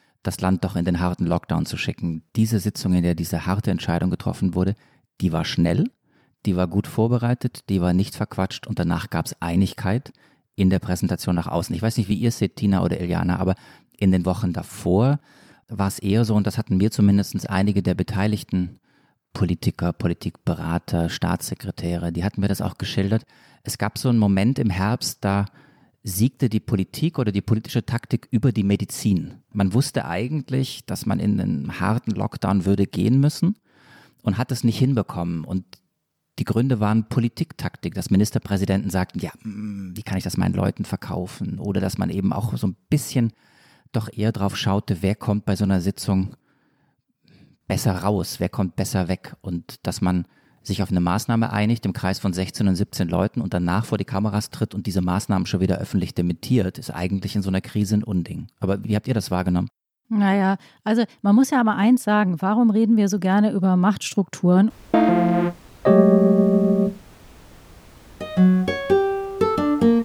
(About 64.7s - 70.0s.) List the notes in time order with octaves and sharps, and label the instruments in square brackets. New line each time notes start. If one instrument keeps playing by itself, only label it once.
[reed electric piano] A3 E4 F5 [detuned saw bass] D#4
[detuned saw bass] F3
[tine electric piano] F#3 G#3 A3 G4 C#5 D#5
[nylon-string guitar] D#5
F#3
C#5
G4
A4
D4
A#3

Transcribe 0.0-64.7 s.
das Land doch in den harten Lockdown zu schicken. Diese Sitzung, in der diese harte Entscheidung getroffen wurde, die war schnell, die war gut vorbereitet, die war nicht verquatscht und danach gab es Einigkeit in der Präsentation nach außen. Ich weiß nicht, wie ihr es seht, Tina oder Iliana, aber in den Wochen davor war es eher so, und das hatten mir zumindest einige der beteiligten Politiker, Politikberater, Staatssekretäre, die hatten mir das auch geschildert. Es gab so einen Moment im Herbst, da siegte die Politik oder die politische Taktik über die Medizin. Man wusste eigentlich, dass man in einen harten Lockdown würde gehen müssen und hat es nicht hinbekommen. Und die Gründe waren Politiktaktik, dass Ministerpräsidenten sagten, ja, mm, wie kann ich das meinen Leuten verkaufen? Oder dass man eben auch so ein bisschen doch eher drauf schaute, wer kommt bei so einer Sitzung besser raus, wer kommt besser weg und dass man sich auf eine Maßnahme einigt im Kreis von 16 und 17 Leuten und danach vor die Kameras tritt und diese Maßnahmen schon wieder öffentlich dementiert, ist eigentlich in so einer Krise ein Unding. Aber wie habt ihr das wahrgenommen? Naja, also man muss ja aber eins sagen, warum reden wir so gerne über Machtstrukturen